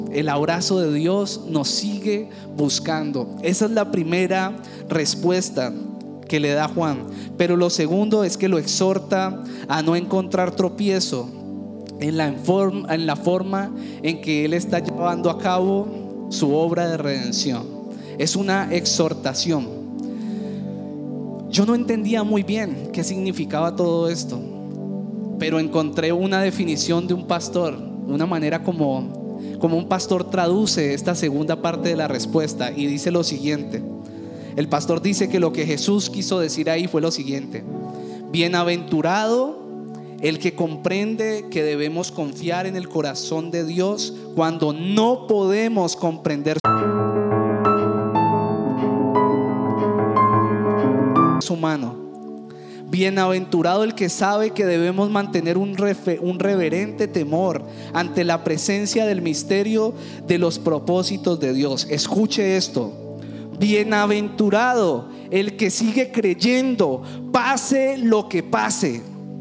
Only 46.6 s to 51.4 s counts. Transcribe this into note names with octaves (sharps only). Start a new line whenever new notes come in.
A2 E6
G#3
A2
G#3
A2
G#3
G#3 E6
A2
A2
E3 A5
G#3
A2
C3
G#3
C3
G#3 B5
C3
G#3
A2
G#3
A2
G#3 C6
A2
G#3
G#3
C3
C3
E3 D6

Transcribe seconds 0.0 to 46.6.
El abrazo de Dios nos sigue buscando. Esa es la primera respuesta que le da Juan. Pero lo segundo es que lo exhorta a no encontrar tropiezo en la, forma, en la forma en que Él está llevando a cabo su obra de redención. Es una exhortación. Yo no entendía muy bien qué significaba todo esto, pero encontré una definición de un pastor, una manera como, como un pastor traduce esta segunda parte de la respuesta y dice lo siguiente. El pastor dice que lo que Jesús quiso decir ahí fue lo siguiente. Bienaventurado el que comprende que debemos confiar en el corazón de Dios cuando no podemos comprender